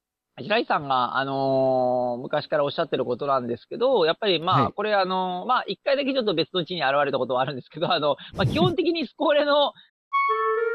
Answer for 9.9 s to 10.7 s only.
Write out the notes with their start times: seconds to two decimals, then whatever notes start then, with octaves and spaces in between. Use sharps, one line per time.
10.14 C#6
10.30 A4
10.57 A#4